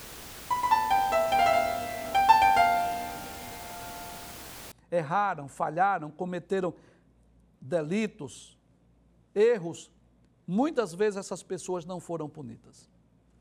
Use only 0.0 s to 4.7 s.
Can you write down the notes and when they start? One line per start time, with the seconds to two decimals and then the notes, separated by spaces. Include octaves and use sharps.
0.50 B5
0.63 B5
0.71 A5
0.91 G5
1.12 E5
1.32 G5
1.39 F5
1.46 E5
1.53 F5
2.15 G5
2.29 A5
2.42 G5
2.56 F5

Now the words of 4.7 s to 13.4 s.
erraram, falharam, cometeram delitos, erros, muitas vezes essas pessoas não foram punidas.